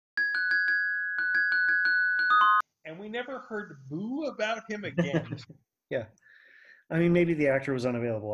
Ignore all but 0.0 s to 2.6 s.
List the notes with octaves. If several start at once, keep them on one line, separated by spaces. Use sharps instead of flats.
G#6
F#6
G#6
G#6
F#6
G#6
F#6
G#6
F#6
F#6
D#6
C6